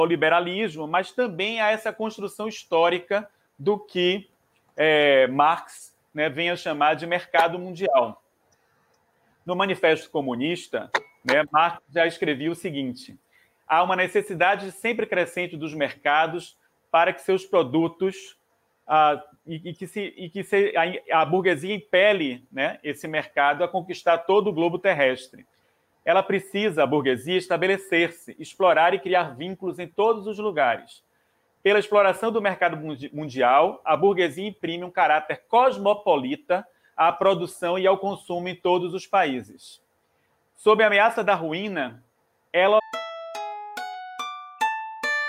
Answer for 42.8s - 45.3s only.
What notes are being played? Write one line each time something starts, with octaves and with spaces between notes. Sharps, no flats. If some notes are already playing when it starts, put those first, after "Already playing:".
Already playing: A5
E5
G#4
F#5
D6
A5
D5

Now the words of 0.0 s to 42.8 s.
ao liberalismo, mas também a essa construção histórica do que é, Marx né, vem a chamar de mercado mundial. No Manifesto Comunista, né, Marx já escrevia o seguinte: há uma necessidade sempre crescente dos mercados para que seus produtos e, e, que, se, e que se, a, a, burguesia impele né, esse mercado a conquistar todo o globo terrestre. Ela precisa, a burguesia, estabelecer-se, explorar e criar vínculos em todos os lugares. Pela exploração do mercado mundial, a burguesia imprime um caráter cosmopolita à produção e ao consumo em todos os países. Sob a ameaça da ruína, ela